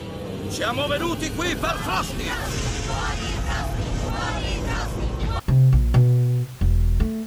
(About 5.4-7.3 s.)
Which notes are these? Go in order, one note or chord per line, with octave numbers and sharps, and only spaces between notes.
C3
A#1
B2
E1
A3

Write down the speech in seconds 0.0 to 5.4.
Siamo venuti qui per Frosty!